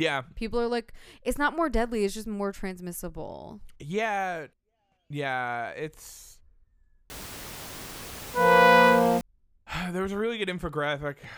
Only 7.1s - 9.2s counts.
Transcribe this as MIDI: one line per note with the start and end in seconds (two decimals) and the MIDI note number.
8.36 9.17 53
8.36 9.17 58
8.36 9.03 71